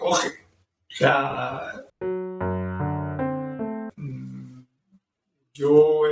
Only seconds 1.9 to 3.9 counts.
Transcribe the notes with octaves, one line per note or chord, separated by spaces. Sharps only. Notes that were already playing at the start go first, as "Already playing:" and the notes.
F#3
F#2
D3
C4
A3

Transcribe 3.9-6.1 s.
mm, yo